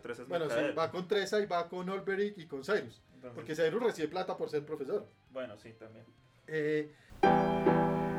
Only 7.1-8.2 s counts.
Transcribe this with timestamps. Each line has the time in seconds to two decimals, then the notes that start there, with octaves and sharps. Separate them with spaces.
7.23 E2 E3 G3 G5
7.66 E2 E3 G3